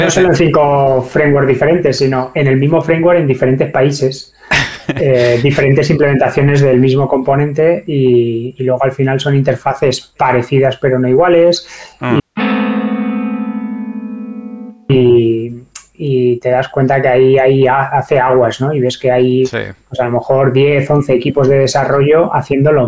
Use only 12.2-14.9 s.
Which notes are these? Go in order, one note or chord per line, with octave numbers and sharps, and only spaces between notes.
G#3 A3 B3 C4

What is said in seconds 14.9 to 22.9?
Y y te das cuenta que ahí, ahí hace aguas, ¿no? Y ves que hay pues a lo mejor 10, 11 equipos de desarrollo haciendo lo